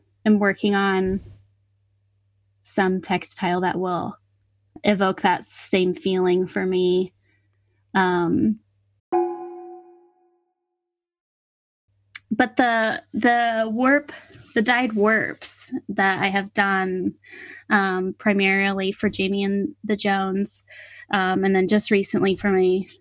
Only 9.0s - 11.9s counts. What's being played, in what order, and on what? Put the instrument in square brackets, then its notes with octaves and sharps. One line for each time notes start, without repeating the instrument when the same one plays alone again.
[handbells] F4 F#5 G#5